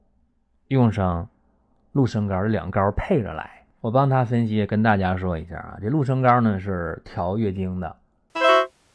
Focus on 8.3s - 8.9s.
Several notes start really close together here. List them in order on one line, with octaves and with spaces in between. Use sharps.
E4 C5 E5 F#4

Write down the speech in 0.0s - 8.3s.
用上鹿参膏，这两膏配着来。我帮他分析，跟大家说一下啊，这鹿参膏呢是调月经的，